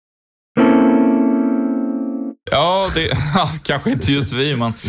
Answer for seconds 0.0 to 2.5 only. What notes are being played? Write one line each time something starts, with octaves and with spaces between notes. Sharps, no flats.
A#3 C4 C#4 E4 F4 A4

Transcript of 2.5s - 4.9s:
Ja, det, ja, kanske inte just vi, men